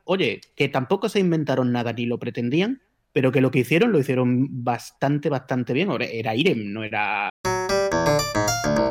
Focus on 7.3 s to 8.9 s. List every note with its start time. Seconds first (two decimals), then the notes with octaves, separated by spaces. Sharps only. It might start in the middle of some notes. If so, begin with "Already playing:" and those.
7.45 F#3
7.69 G3
7.92 E2
8.06 D3
8.19 D5
8.35 G#2
8.48 F5
8.64 D2
8.77 C2